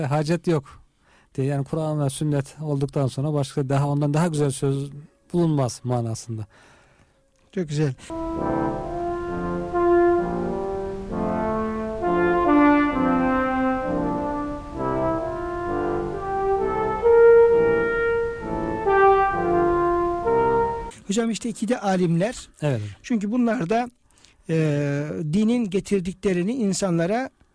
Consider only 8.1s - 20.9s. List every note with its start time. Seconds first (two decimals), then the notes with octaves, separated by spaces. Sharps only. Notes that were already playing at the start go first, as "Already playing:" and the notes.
Already playing: E4
8.35 D2 C3 E3 G3
8.81 F4
9.27 F2 D3 F3
9.72 F4
10.18 A#1 A#2 F3 G3
11.09 F2 D3 F3 A3
12.01 D2 D3 F3 F4
12.47 D4
12.92 G2 F3 C4
13.83 C2 A#2 F3 D4
14.75 C2 C3 G3 E4
15.21 F4
15.67 G2 D3 G3
16.12 G4
16.58 C2 C3 G3 A4
17.03 A#4
17.49 A#1 A2 E3 G3 A#4
18.40 A#1 A2 E3 A4
18.86 G4
19.32 G2 D3 F3 F4
20.24 C2 C3 G3 A#4